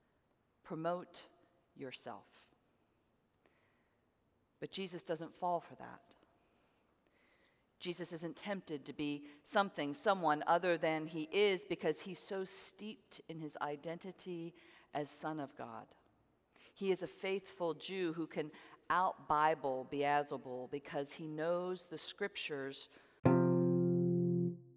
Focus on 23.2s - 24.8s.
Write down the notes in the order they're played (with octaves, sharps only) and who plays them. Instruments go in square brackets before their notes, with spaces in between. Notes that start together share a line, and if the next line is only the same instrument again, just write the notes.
[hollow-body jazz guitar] C3 F3